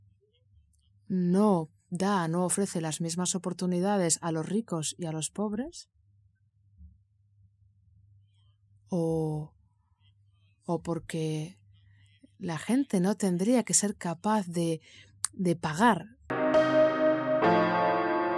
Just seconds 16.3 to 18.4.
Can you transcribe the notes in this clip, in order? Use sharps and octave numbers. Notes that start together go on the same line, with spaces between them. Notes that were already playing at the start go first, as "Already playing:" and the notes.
Already playing: C3 D#3 F#3 D#4
D#4
A2 F3